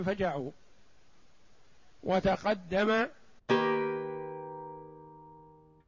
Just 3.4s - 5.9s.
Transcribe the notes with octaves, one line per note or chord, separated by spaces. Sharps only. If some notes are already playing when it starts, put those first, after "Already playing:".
D#3 A#3 G4 B4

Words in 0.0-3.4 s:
فجاءوا. وتقدم